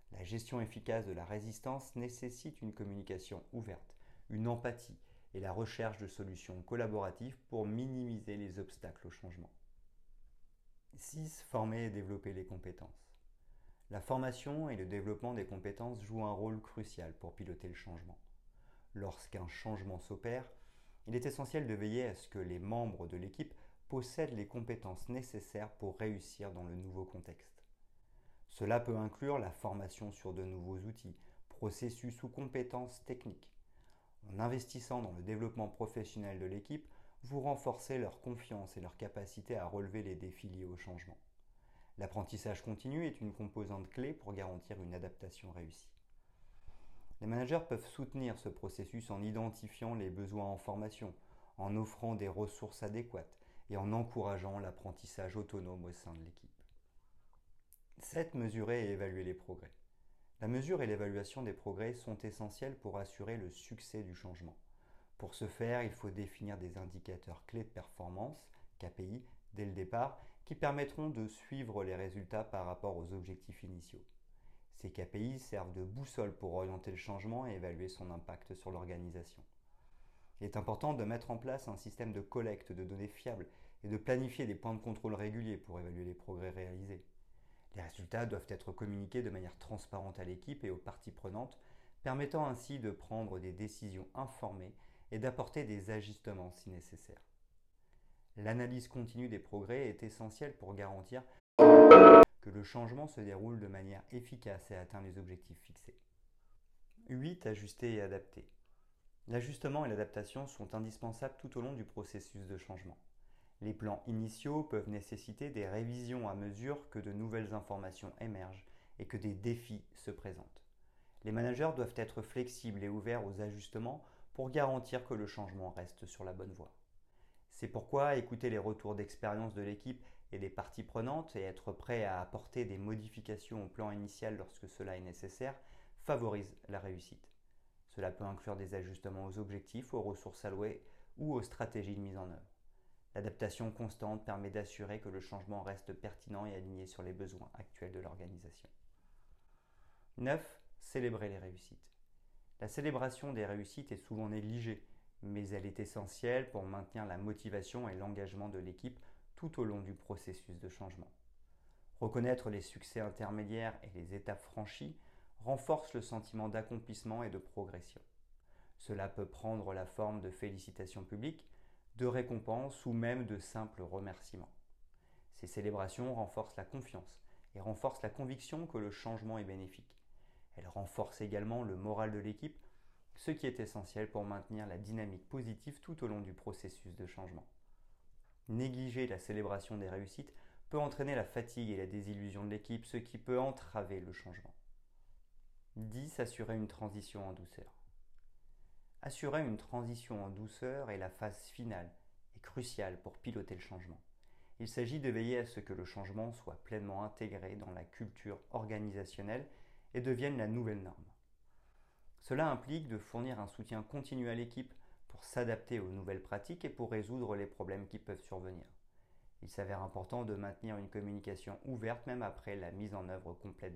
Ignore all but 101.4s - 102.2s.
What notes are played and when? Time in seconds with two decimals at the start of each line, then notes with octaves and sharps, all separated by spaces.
101.59 A#2 D3 D#4
101.91 F#3 A#4 E5